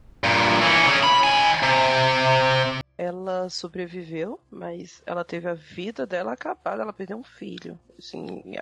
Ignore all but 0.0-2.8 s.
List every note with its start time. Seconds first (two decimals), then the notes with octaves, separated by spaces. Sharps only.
0.24 G2 A#2
0.62 E3 C#4
0.87 C#3 C#4
1.03 B5
1.24 D#3 G#5
1.63 C3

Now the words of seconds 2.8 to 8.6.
ela sobreviveu, mas ela teve a vida dela acabada, ela perdeu um filho. Assim,